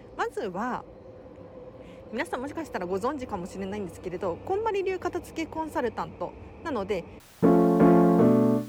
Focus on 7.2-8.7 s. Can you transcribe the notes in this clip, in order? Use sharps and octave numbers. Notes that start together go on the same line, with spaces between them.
F3 A3 C#4 F4
F3 A3 C#4 F4
B2 A3 D4